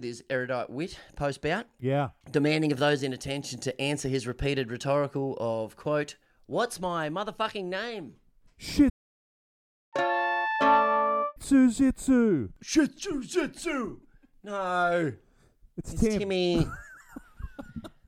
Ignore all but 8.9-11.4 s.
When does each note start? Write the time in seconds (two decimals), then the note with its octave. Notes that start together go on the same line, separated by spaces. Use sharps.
9.96 F4 C#5 A5
10.61 A3 C#4 D5